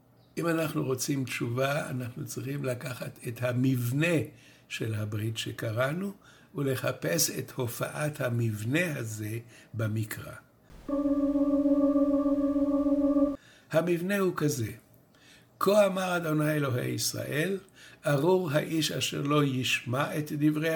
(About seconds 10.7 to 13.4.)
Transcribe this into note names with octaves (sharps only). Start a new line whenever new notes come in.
C#4 D4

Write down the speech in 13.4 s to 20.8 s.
המבנה הוא כזה: כה אמר אדוני אלוהי ישראל, ארור האיש אשר לא ישמע את דברי